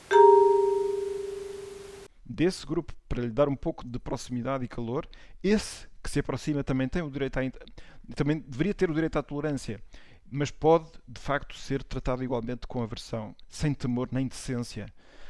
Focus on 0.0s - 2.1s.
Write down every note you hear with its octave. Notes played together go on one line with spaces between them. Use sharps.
G4 G#4 A#5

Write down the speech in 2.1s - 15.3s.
desse grupo para lhe dar um pouco de proximidade e calor, esse que se aproxima também tem o direito a, também deveria ter o direito à tolerância, mas pode de facto ser tratado igualmente com aversão, sem temor nem decência.